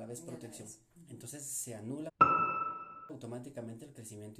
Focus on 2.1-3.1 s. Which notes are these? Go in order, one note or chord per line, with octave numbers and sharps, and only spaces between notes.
E6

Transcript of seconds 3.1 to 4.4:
automáticamente el crecimiento